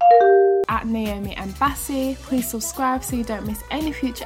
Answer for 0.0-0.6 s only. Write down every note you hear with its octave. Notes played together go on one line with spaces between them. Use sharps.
F5
A#4
G4